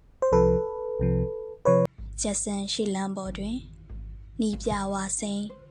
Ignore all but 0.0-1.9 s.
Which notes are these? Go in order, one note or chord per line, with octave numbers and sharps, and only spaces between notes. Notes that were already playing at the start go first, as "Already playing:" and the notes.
C5
C2 C3 F3 A4 B4
C2 C3 F3
C3 F3 B4 C#5